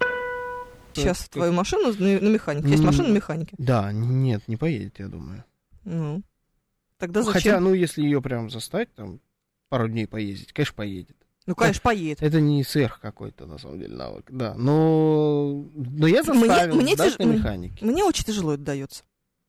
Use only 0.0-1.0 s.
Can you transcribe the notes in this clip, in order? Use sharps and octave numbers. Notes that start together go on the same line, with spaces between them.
B4 F#6